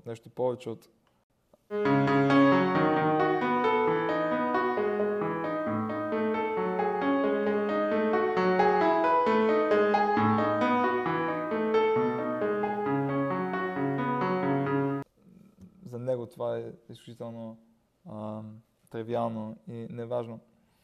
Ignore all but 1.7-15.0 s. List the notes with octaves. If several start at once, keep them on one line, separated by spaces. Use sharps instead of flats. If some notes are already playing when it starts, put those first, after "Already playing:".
Already playing: G#3
C#3
C#3
C#4
F#3
D#3
D#3
F#4
B3
A4
E3
D#4
B3
F#4
G#3
G#3
E3
D#4
A2
D#4
A3
A4
F#3
G#4
C#4
G#3
G#3
D#4
A3
F#4
F#3
G#4
E4
B4
A3
D#4
G#3
G#4
A2
D#4
B3
F#4
E3
D#4
A3
A4
B2
D#4
G#3
G#4
C#3
C#4
F#3
F#4
C#3
B3
F#3
C#3
C#3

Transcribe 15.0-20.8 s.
За него това е изключително а, тривиално и неважно.